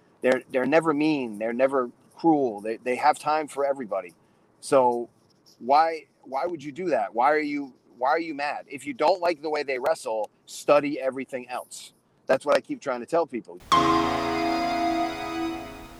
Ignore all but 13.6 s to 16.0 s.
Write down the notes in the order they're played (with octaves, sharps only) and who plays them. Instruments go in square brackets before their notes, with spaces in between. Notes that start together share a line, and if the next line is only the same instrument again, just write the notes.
[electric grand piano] E2 C#3 [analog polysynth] E4 F#5 D#6 [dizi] F5 [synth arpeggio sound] C6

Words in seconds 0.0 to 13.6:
They're they're never mean. They're never cruel. They they have time for everybody. So why why would you do that? Why are you why are you mad? If you don't like the way they wrestle, study everything else. That's what I keep trying to tell people.